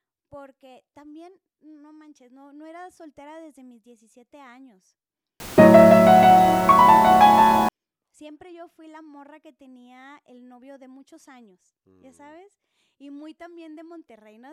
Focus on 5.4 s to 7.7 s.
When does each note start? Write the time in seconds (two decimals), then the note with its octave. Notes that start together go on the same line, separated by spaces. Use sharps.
5.58 A2 F#3 D#5
5.74 E5
5.91 E5
6.07 F#5
6.23 F#5
6.69 C#6
6.79 B5
6.88 A5
7.05 F#5
7.21 G#5
7.38 A5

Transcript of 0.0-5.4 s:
porque también, no manches, no, no era soltera desde mis 17 años.